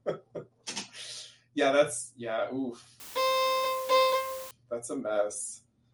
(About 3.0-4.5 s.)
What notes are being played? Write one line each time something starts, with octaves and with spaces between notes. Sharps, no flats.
C5
C5